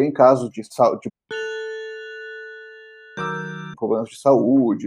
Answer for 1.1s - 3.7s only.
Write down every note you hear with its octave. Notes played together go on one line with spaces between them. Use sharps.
A4 F#6 A6 F7
D#3 F#3 A#4 D6 E6 G6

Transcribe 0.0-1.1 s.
em caso de, de